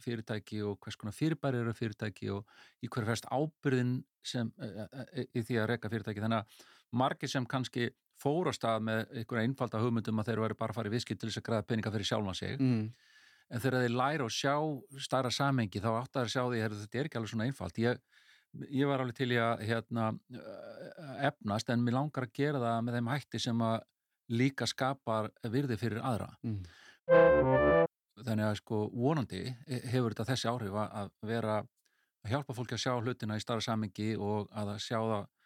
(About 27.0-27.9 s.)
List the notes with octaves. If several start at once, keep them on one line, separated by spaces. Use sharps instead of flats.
E3 C5
D2
C3
D2 D5
E3